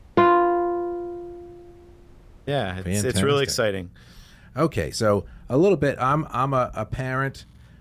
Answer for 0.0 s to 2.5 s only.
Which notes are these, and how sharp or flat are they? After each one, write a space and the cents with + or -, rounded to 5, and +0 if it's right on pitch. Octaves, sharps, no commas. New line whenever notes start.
F4 +0 B4 +10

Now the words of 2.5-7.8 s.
yeah, it's, it's really exciting. Okay, so a little bit. I'm I'm a, a parent